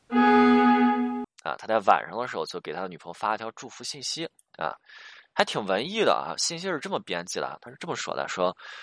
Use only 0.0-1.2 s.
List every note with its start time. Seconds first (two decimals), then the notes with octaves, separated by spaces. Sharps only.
0.13 B3 G#4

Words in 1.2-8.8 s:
啊，他在晚上的时候就给他的女朋友发了条祝福信息啊。还挺文艺的啊，信息是这么编辑的，他是这么说的：说，